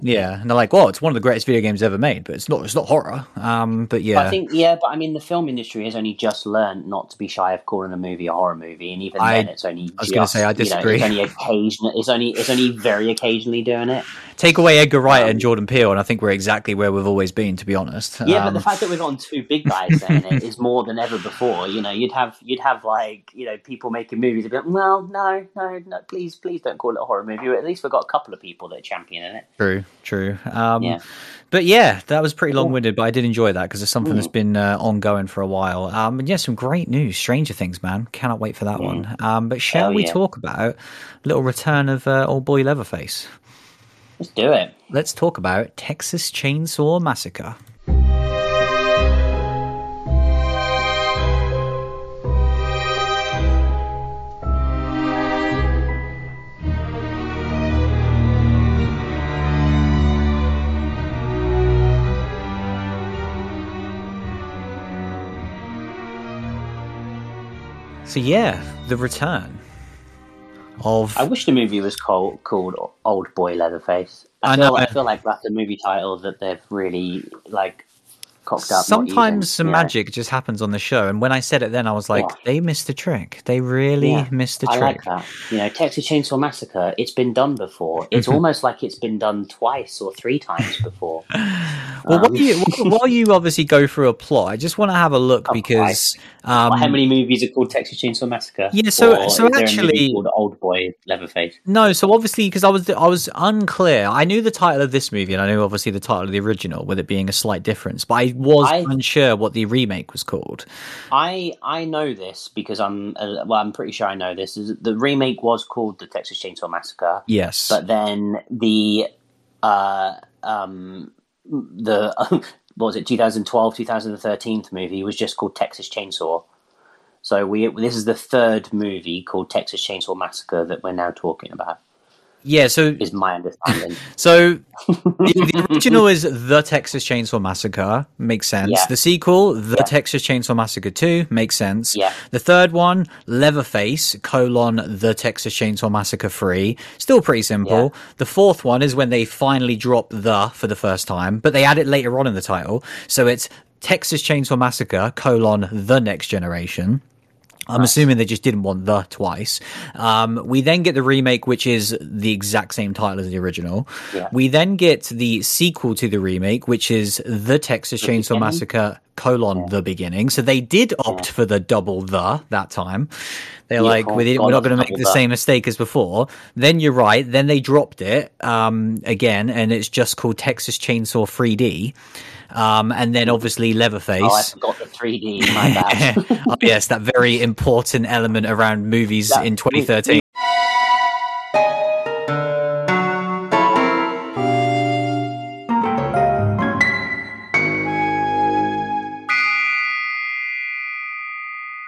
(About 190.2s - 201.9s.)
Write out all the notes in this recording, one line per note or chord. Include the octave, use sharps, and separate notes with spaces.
F5 F#5 B5
D#5 G#5
A#4
D3
F#3
F3 E4 A4 C#5
C4 E4 A#4
B2 D4 G4 F5
A#3 A#5
G#3 A4 G5
C#2 C#5
C#2 G4 D#5 F5
G#2
F#3 A3 C#4 C6 G#6
B6
G#1 D#3 C#7
G#5
D#6 F#6 B6 C7 D7 D#7